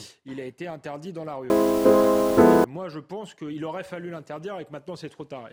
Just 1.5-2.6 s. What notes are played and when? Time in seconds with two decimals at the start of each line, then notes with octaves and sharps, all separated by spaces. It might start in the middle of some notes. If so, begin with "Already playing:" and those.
Already playing: G#3 C4 E4 G#4
1.85 G#3 C4 E4 G#4
2.37 F3 G#3 B3 E4 A4